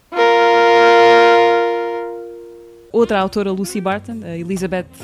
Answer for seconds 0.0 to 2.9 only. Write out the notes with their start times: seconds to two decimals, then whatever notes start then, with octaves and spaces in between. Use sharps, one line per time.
0.13 F4 A#4